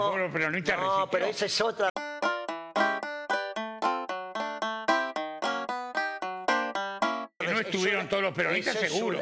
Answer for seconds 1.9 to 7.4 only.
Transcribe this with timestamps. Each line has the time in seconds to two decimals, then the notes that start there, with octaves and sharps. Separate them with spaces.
1.96 D4
2.22 F4 A#4 D5
2.49 E3
2.76 G#3 C#4 E4 G4
3.03 D4
3.30 G4 B4 D5
3.56 A3
3.82 C4 F4 A4
4.09 F#3
4.35 A3 D4
4.62 A3
4.88 C4 E4 G4
5.16 D#3
5.42 F#3 A#3 C#4
5.69 B3
5.95 D#4 G4
6.22 F#3
6.48 A#3 D4 G4 C5
6.75 G3
7.02 A#3 C#4 E4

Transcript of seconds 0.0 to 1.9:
y el pueblo peronista No, resistió. pero esa es otra.